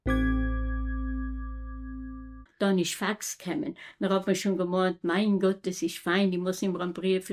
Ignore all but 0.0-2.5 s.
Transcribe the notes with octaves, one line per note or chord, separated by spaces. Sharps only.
A1 C4 D6 G#6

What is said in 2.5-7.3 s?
Dann ist Fax gekommen. Dann hat man schon gemeint, mein Gott, das ist fein, ich muss immer einen Brief